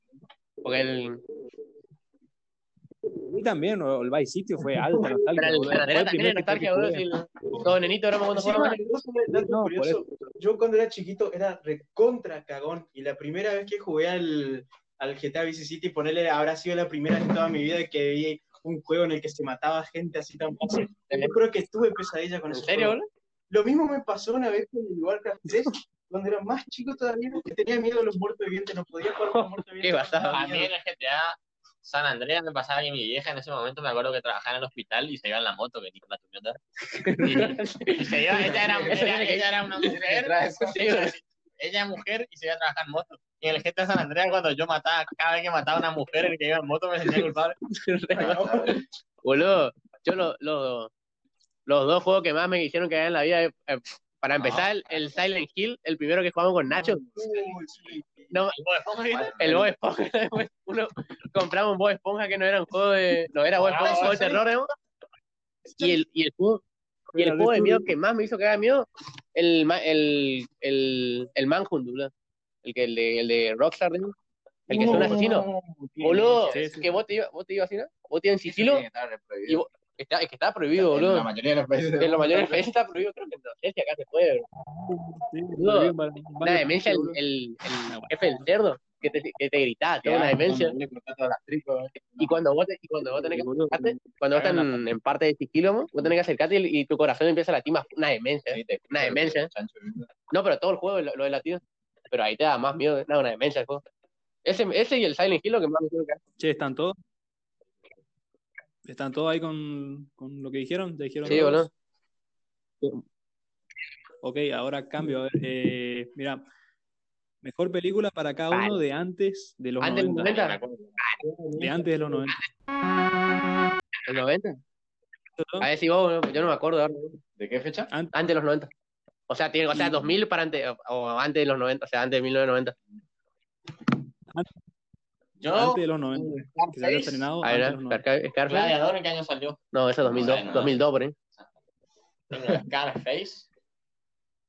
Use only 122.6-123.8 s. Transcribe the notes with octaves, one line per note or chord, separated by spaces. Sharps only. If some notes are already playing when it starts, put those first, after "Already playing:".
C#4
F#3
F#4
F#3
C#4
F#3
F#4